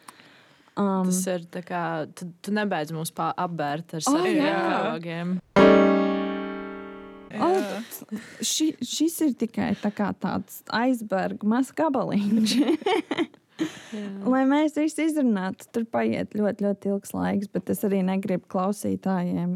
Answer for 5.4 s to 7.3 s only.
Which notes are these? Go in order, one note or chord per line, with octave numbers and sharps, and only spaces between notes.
G3 A3 C#4 D#4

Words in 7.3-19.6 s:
Oh, ši, šis ir tikai tā tāds aizberga mazs gabaliņš. Lai mēs visi izrunātu, tur paiet ļoti, ļoti ilgs laiks, bet es arī negribu klausītājiem